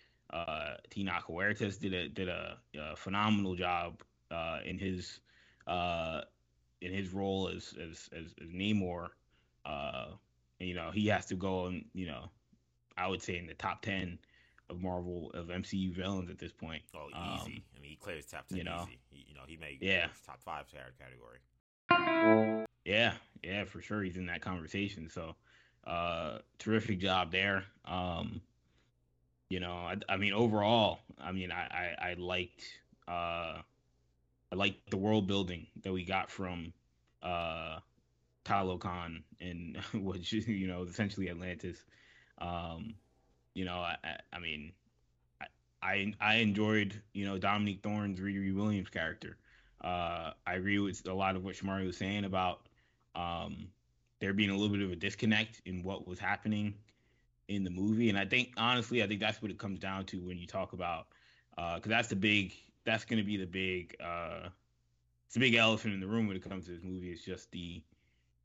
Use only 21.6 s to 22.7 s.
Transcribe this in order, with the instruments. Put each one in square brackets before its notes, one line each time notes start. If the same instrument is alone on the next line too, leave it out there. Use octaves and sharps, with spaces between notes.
[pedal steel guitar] F4
E4
[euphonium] A2